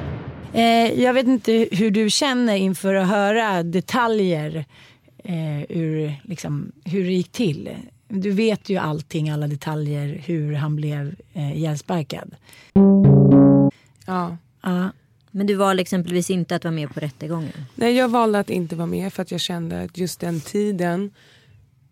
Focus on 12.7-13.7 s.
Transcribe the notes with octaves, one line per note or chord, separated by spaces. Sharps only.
G3
C#3
C#4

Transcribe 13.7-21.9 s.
Ja. ja. Men du valde exempelvis inte att vara med på rättegången? Nej, jag valde att inte vara med för att jag kände att just den tiden